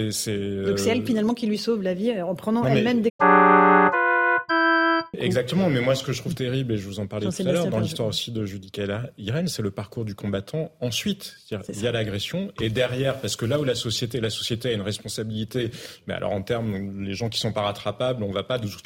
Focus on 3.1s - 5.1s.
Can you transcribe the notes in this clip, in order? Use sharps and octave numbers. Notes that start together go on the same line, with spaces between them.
F#3 D4 G4 G#4
F4 B4
E4 G6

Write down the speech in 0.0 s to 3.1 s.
Donc c'est elle euh, finalement qui lui sauve la vie euh, en prenant elle-même des